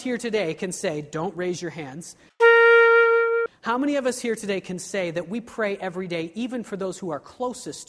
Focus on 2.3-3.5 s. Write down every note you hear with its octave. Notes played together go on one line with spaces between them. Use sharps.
A#4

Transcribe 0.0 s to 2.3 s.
here today can say, don't raise your hands,